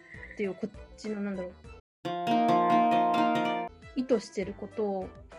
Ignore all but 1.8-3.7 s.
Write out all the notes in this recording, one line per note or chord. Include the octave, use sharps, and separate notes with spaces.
F3
A#3 D#4
F3
A#3 D#4
F3 D#5
A#3 D#4 F5
F3 D#5
D5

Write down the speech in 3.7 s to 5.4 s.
意図してること